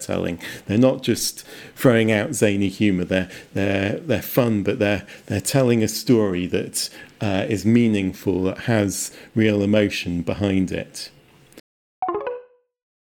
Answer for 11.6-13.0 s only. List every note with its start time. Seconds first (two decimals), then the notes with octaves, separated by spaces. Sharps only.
12.02 F#5
12.08 F4
12.14 G#4
12.21 C#5
12.27 B4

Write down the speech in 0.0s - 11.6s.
telling. They're not just throwing out zany humour. They're they're they're fun, but they're they're telling a story that uh, is meaningful, that has real emotion behind it